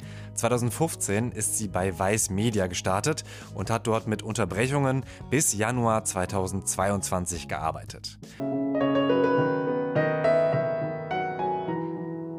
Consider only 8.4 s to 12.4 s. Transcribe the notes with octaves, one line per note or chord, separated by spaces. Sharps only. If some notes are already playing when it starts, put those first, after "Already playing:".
Already playing: C#3 F#3 A#3 E5
C#3
D#5
C#3 C#5
C#5
F#3 B4
B4
D#3
B3
D#3 D#5
B3 E5
D#3 E5
D#3
F#3 F#5
F#3 G#5
E3 A#5
E3